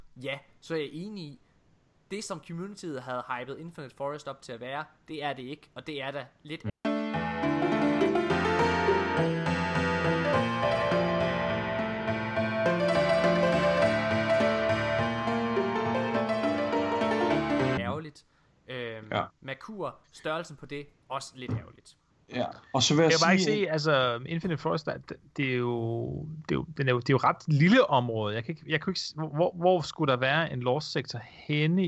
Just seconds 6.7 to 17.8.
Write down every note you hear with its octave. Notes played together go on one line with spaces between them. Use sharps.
A3 D4
E2
D3 E4
F4
A3
D4
G3 E4
F4
F2 G4
A4
F2 A#4
G3
E3
F2
F2
E3
D5
A#2 C5
C2 D5
E5
D5
F3 D5
C2
A2
A3
A2
A2
F3 C5
D5
E5
D2 D5
E5
F3 D5
D5
C5
D2
D5
D5
A2 E5
A2
E5
A3 D5
A2
A#2
A#3
G3 A#4
A4
A#2
C5
A3 D5
E5
G2 E5
D5
G2 A#4
A#4
A3
A4
F4
D2 E4
D4
C3